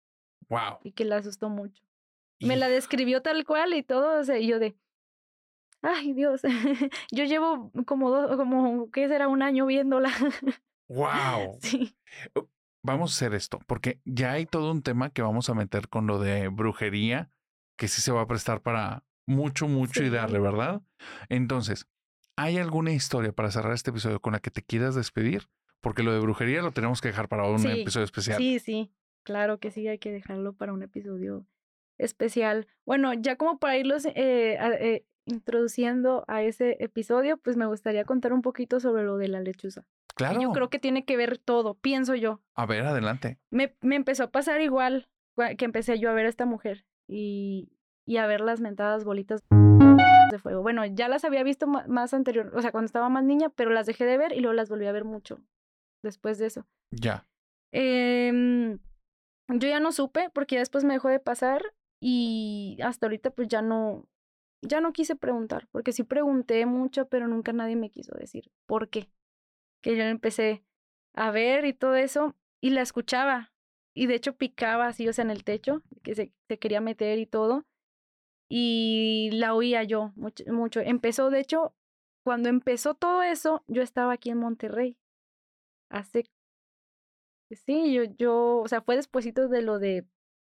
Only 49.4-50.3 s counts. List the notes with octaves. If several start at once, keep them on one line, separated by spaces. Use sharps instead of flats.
G#2
C#4
F#5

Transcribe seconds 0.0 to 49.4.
Wow. y que la asustó mucho. Me la describió tal cual y todo, o sea, y yo de, ay Dios, yo llevo como, dos, como, ¿qué será? Un año viéndola. Wow. Sí. Vamos a hacer esto, porque ya hay todo un tema que vamos a meter con lo de brujería, que sí se va a prestar para mucho, mucho y Sí. darle, ¿verdad? Entonces, ¿hay alguna historia para cerrar este episodio con la que te quieras despedir? Porque lo de brujería lo tenemos que dejar para un Sí, episodio especial. Sí, sí, claro que sí, hay que dejarlo para un episodio especial. Bueno, ya como para irlos eh, eh, introduciendo a ese episodio, pues me gustaría contar un poquito sobre lo de la lechuza. Claro. Yo creo que tiene que ver todo, pienso yo. A ver, adelante. Me, me empezó a pasar igual que empecé yo a ver a esta mujer y, y a ver las mentadas bolitas